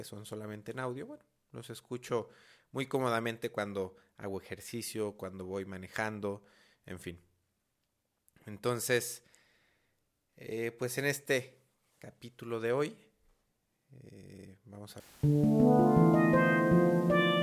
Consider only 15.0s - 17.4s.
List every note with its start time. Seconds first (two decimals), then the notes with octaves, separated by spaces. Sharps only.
15.23 D3
15.43 A3
15.60 B3
15.79 F4
15.96 E3
16.14 D#5
16.33 C5
16.71 F3
17.10 D5